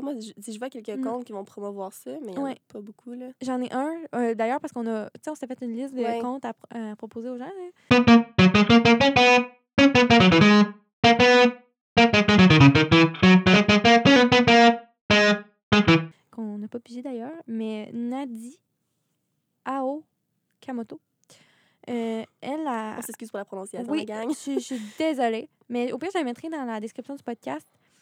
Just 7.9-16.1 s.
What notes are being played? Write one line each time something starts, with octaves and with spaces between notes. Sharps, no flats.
B3
A#3
F#3
G#3
A#3
A#3
C#4
B3
C#4
B3
A#3
F#3
E3
G#3
A#3
B3
A#3
G#3
G#3
F#3
D#3
C#3
D#3
E3
F#3
F#3
G#3
G#3
A#3
C#4
B3
B3
A#3
G#3
G#3
E3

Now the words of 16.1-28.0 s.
qu'on n'a pas pigé d'ailleurs, mais Nadi Ao Kamoto, euh, elle a. On s'excuse pour la prononciation, Oui, la gang. je, je suis désolée. Mais au pire, je la mettrai dans la description du podcast.